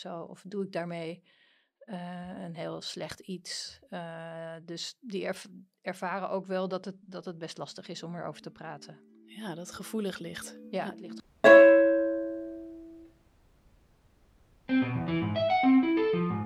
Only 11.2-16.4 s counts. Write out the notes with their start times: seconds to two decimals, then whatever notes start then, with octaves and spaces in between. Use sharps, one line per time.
11.44 E4 C5 C#5 E5
14.69 C4
14.82 B2
14.95 E2
15.08 E3
15.22 G#2
15.36 E5
15.50 F#5
15.63 C4
15.83 E4
15.97 A4
16.13 F3
16.30 G#2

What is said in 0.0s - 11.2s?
zo? Of doe ik daarmee uh, een heel slecht iets. Dus die ervaren ook wel dat het, dat het best lastig is om erover te praten. Ja, dat gevoelig ligt. Ja, het ligt